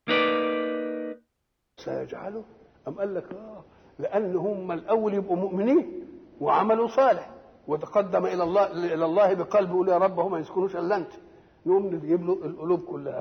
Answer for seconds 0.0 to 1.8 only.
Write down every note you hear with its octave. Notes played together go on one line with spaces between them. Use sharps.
A#3 D#4 B4 D5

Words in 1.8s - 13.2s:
سيجعلوا؟ أم قال لك آه لأن هم الأول يبقوا مؤمنين وعملوا صالح. وتقدم إلى الله إلى الله بقلبه يقول يا رب هم ما يسكنوش إلا أنت. نقوم نجيب له القلوب كلها.